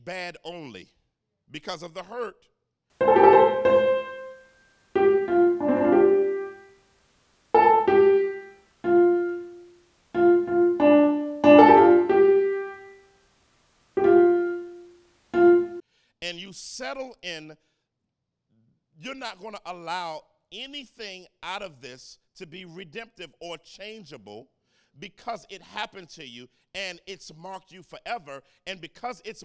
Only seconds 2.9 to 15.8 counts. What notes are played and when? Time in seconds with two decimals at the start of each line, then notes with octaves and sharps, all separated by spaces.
3.01 C5
3.08 A4
3.16 G4
3.23 A4
3.33 C5
3.65 C5
4.95 G4
5.28 F4
5.60 D4
5.68 C4
5.77 D4
5.84 F4
5.92 G4
7.54 A4
7.88 G4
8.84 F4
10.15 F4
10.47 F4
10.80 D4
11.44 D4
11.59 A4
11.68 G4
11.77 F4
12.09 G4
13.97 G4
14.04 F4
15.34 F4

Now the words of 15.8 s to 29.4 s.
and you settle in, you're not going to allow anything out of this to be redemptive or changeable because it happened to you and it's marked you forever. And because it's